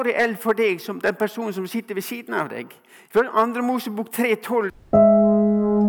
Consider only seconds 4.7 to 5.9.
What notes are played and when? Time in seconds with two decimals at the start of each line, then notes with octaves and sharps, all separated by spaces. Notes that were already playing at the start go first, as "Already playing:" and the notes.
4.93 G#3 E5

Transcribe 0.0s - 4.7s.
reell for deg som den personen som sitter ved siden av deg? I 2. Mosebok 3,12